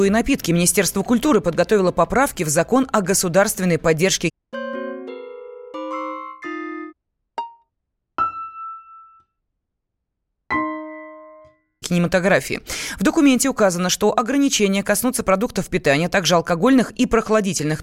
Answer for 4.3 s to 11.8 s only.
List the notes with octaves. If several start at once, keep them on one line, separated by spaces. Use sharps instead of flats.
A#3 C5 C#5 C6 G6
C4 F#4
G#4 A#4 B4
D#4 C5 B5 D6
C6 C#6 E6 C7
D#4 F4 D#6 A6 C7
A#5
E6
D#4 C6 B6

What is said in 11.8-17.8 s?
кинематографии. В документе указано, что ограничения коснутся продуктов питания, также алкогольных и прохладительных